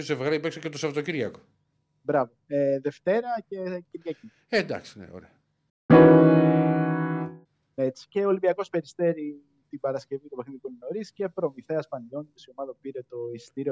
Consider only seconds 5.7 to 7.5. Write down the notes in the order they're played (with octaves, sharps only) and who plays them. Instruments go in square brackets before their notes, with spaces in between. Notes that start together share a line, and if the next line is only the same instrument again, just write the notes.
[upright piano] D#3 E3 C#4 D#4 F#4 B4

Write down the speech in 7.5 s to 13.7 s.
Έτσι. Και ο Ολυμπιακός Περιστέρη την Παρασκευή το παιχνίδι πολύ νωρίς και Προμηθέας Πανιόνιος η ομάδα που πήρε το εισιτήριο